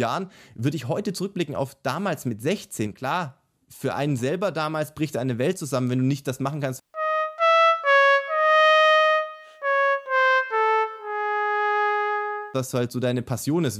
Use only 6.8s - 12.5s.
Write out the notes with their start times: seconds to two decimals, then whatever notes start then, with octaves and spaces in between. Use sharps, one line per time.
6.97 D#5
7.40 E5
7.86 C#5
8.30 D#5
9.63 C#5
10.09 C5
10.52 A4
10.97 G#4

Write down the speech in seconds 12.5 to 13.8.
was halt so deine Passion ist.